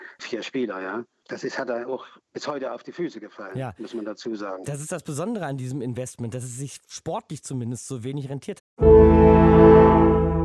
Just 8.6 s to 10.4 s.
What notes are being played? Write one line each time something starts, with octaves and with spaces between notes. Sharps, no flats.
G#1 D#2 C3 E3 A3 A4